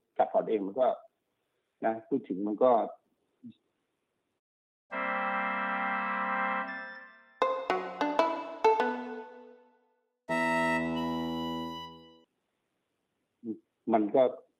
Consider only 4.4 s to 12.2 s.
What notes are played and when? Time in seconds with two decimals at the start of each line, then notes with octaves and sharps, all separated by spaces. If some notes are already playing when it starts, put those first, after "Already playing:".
4.91 G3 A#3 C4 C5 E5
6.68 A6
7.42 C5
7.70 F#3
8.01 D4
8.19 E4
8.64 A4
8.80 B3
10.29 E2 E5 A#5
10.96 B5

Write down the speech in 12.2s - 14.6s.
มันก็